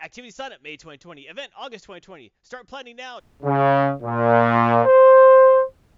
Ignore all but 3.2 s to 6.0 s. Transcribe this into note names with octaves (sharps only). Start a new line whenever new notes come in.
C#3
A#2
C5